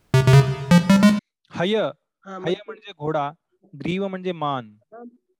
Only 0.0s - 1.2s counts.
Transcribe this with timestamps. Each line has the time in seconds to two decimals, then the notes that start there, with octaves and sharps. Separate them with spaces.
0.14 C3
0.27 C3
0.33 C#3
0.71 F3
0.90 G3
1.03 G#3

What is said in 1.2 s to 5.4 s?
हय हय म्हणजे घोडा ग्रीव म्हणजे मान.